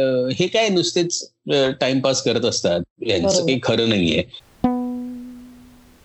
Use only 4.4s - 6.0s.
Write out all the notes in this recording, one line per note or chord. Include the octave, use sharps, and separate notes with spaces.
B3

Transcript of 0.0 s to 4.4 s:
हे काय नुसतेच टाइमपास करत असतात यांचं काही खरं नाहीये.